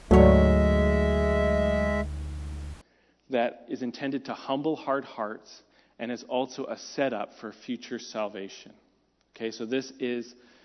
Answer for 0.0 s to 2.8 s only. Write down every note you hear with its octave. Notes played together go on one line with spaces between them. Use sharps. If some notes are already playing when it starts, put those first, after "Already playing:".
D2 G#2 F#3 G#3 A3 C#5 E5